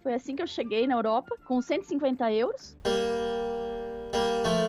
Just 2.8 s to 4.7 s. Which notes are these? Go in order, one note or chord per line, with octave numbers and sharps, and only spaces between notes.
G3 A#3
G3 A#3
F3 A3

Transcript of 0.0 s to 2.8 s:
Foi assim que eu cheguei na Europa, com 150 euros.